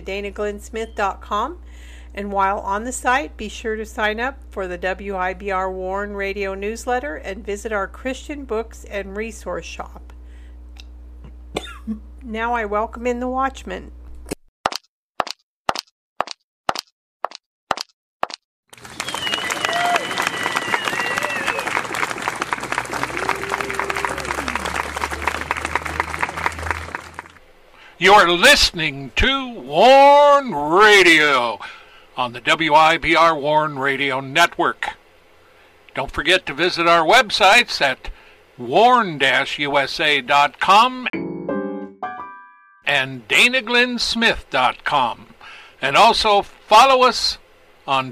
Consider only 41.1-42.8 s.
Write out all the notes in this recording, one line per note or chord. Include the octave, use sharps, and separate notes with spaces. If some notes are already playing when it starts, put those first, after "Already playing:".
C#2 E3 F#3 A4 C#7
G3 G#3 C#4 D4 G4 C5
F#5 D6 G6 G#6
B5 D6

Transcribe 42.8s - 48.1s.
and danaglennsmith.com. And also follow us on